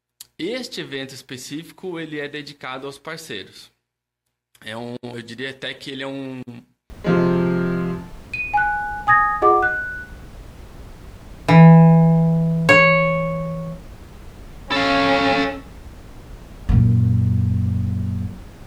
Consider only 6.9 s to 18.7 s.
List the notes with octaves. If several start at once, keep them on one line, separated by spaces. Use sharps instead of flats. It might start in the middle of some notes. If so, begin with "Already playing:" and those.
C3 F3 G#3
D#7
G#5 F#6
G#5 D#6 G#6 A#6
F4 G#4 D#5 F#5 D6
F#6
E3
C#5
C#4 A4 F5
F#2 A#2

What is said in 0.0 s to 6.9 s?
Este evento específico ele é dedicado aos parceiros. É um, eu diria até que ele é um